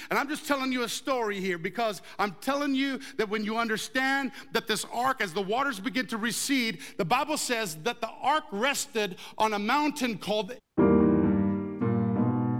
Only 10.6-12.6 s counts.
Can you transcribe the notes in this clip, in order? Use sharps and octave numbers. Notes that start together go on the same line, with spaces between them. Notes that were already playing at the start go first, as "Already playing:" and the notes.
E2 G#2 D#3 G3 A#3
E2 G#2
G2
G2 A#2
G#2 B2